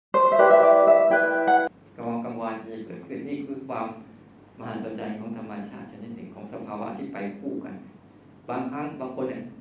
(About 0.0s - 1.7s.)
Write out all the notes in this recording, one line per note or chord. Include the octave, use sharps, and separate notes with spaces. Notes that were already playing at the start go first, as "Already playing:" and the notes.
C5
E5
E4 G4 B4 D5
E5
D5
E5
E4 B4 G5
F#5